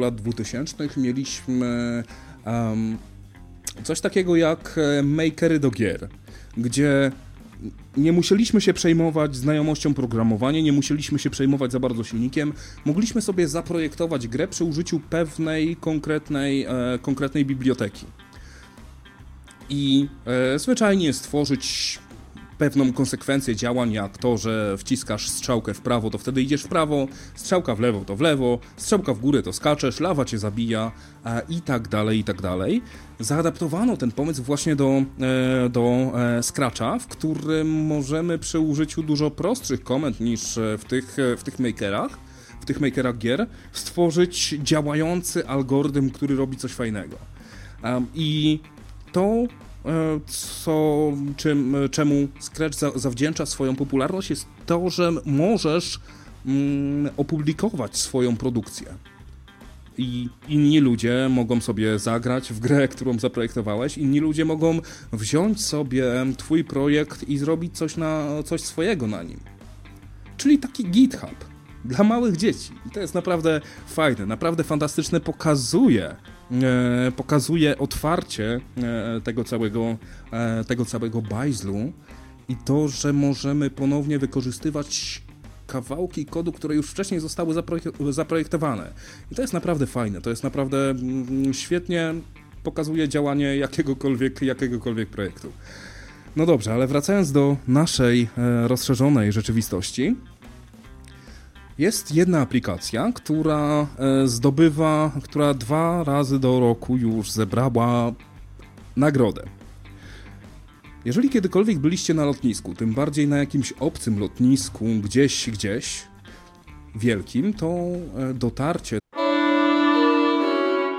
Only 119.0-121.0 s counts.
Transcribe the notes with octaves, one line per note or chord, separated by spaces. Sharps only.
D4 E4 C#5
A#4
C#4 F#4